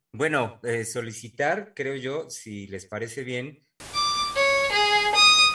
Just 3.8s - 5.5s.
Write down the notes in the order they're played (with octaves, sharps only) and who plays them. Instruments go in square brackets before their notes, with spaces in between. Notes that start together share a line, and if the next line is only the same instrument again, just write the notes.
[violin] D6
C#5
G#4
D#6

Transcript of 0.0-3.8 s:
Bueno, eh, solicitar, creo yo, si les parece bien,